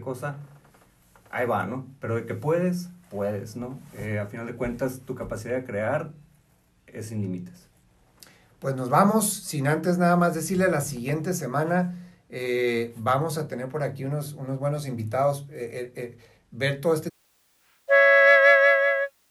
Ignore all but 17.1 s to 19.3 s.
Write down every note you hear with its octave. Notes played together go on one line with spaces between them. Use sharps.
C#5 E5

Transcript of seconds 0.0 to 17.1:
cosa, ahí va, ¿no? Pero de que puedes, puedes, ¿no? Eh, a final de cuentas, tu capacidad de crear es sin límites. Pues nos vamos, sin antes nada más decirle la siguiente semana eh, vamos a tener por aquí unos, unos buenos invitados. Eh, ver todo este